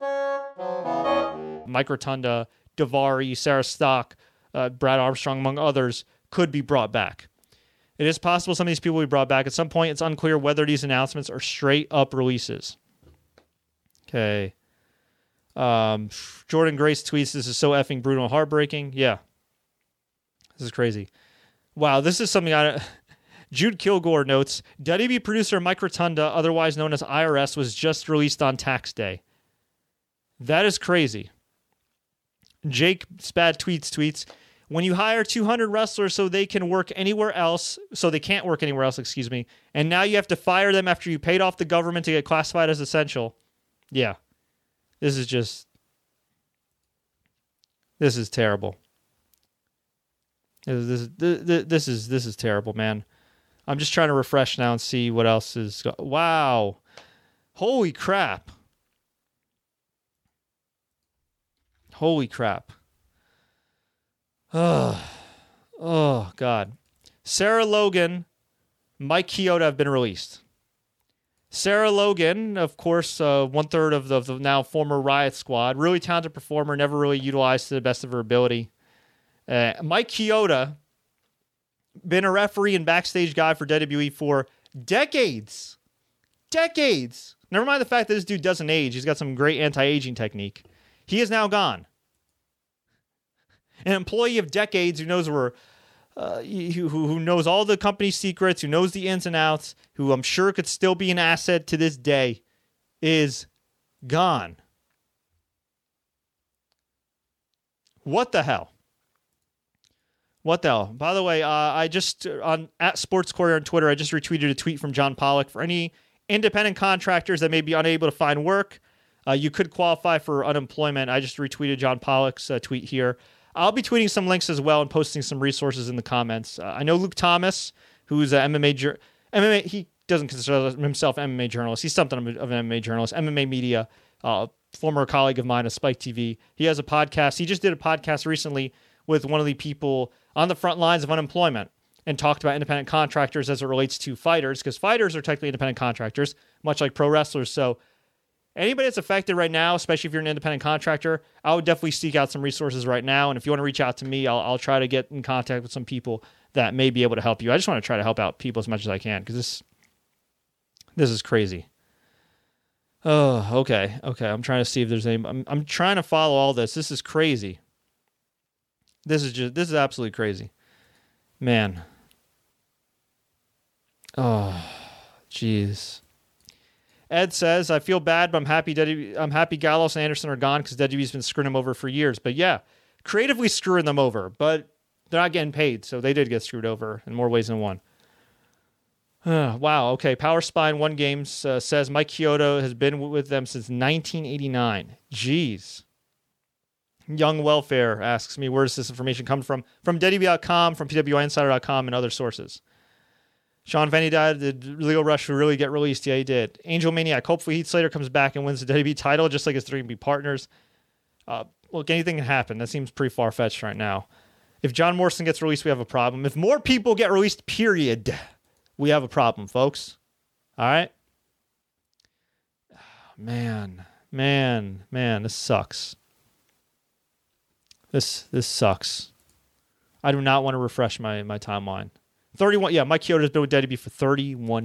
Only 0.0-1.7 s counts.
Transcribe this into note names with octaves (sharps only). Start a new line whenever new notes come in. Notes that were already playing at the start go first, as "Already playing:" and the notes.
C#4 C#5
F3 F#3
C#3 E3 B3
E2 C#4 D#5
D#2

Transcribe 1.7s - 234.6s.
Mike Rotunda, Daivari, Sarah Stock, uh, Brad Armstrong, among others could be brought back. It is possible some of these people will be brought back at some point. It's unclear whether these announcements are straight up releases. Okay. Um, Jordan Grace tweets, This is so effing brutal heartbreaking. Yeah. This is crazy. Wow, this is something I. Jude Kilgore notes WB producer Mike Rotunda, otherwise known as IRS, was just released on tax day. That is crazy. Jake Spad tweets tweets when you hire 200 wrestlers so they can work anywhere else, so they can't work anywhere else, excuse me, and now you have to fire them after you paid off the government to get classified as essential. Yeah. This is just This is terrible. This is this, this is this is terrible, man. I'm just trying to refresh now and see what else is go- Wow. Holy crap. Holy crap. Oh, oh God. Sarah Logan, Mike Chioda have been released. Sarah Logan, of course, uh, one third of the, the, now former Riot Squad, really talented performer, never really utilized to the best of her ability. Uh, Mike Chioda, been a referee and backstage guy for WWE for decades. Decades. Never mind the fact that this dude doesn't age. He's got some great anti aging technique. He is now gone an employee of decades who knows where uh, who, who knows all the company secrets, who knows the ins and outs, who I'm sure could still be an asset to this day, is gone. What the hell? What the hell? By the way, uh, I just on at Sports Courier on Twitter, I just retweeted a tweet from John Pollock for any independent contractors that may be unable to find work. Uh, you could qualify for unemployment. I just retweeted John Pollock's uh, tweet here. I'll be tweeting some links as well and posting some resources in the comments. Uh, I know Luke Thomas, who's an MMA, jur- MMA, he doesn't consider himself MMA journalist. He's something of an MMA journalist. MMA Media uh, former colleague of mine at Spike TV. He has a podcast. He just did a podcast recently with one of the people on the front lines of unemployment and talked about independent contractors as it relates to fighters, because fighters are technically independent contractors, much like pro wrestlers. So anybody that's affected right now, especially if you're an independent contractor, I would definitely seek out some resources right now. And if you want to reach out to me, I'll, I'll try to get in contact with some people that may be able to help you. I just want to try to help out people as much as I can because this this is crazy. Oh, okay, okay. I'm trying to see if there's any. I'm, I'm trying to follow all this. This is crazy. This is just this is absolutely crazy, man. Oh, jeez. Ed says, "I feel bad, but I'm happy. I'm happy Gallows and Anderson are gone because WWE's been screwing them over for years. But yeah, creatively screwing them over, but they're not getting paid, so they did get screwed over in more ways than one." wow. Okay. Power Spine One Games uh, says Mike Chioda has been with them since 1989. Jeez. Young Welfare asks me, where does this information come from? From WWE.com, from PWInsider.com, and other sources. Sean Venny died. Did Lio Rush really get released? Yeah, he did. Angel Maniac. Hopefully, Heath Slater comes back and wins the WWE title, just like his three B partners. Uh, look, anything can happen. That seems pretty far fetched right now. If John Morrison gets released, we have a problem. If more people get released, period, we have a problem, folks. All right? Man, man, man, this sucks. This this sucks. I do not want to refresh my my timeline. 31 yeah, Mike Chioda's been with WWE for 31